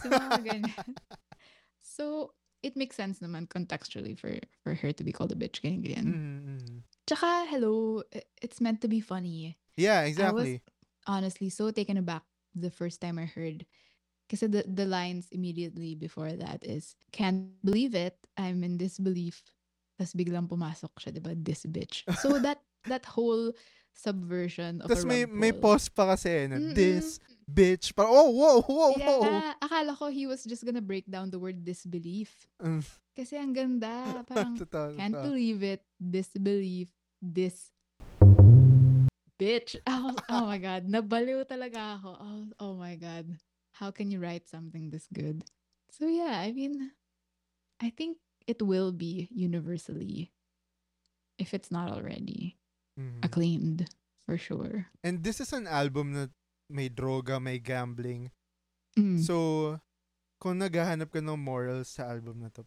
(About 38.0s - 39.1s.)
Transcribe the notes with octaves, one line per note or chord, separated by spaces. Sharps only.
G2
G2
A#2
C3